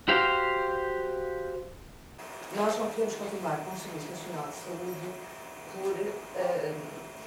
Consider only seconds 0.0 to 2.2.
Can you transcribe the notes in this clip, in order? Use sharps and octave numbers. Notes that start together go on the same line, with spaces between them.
F#4 G4 C5 F5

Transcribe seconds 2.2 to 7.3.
Nós não podemos continuar com o Serviço Nacional de Saúde por uh,